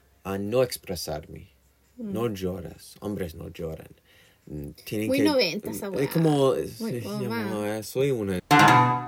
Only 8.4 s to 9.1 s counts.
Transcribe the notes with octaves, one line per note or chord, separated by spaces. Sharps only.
D3
G#2
B2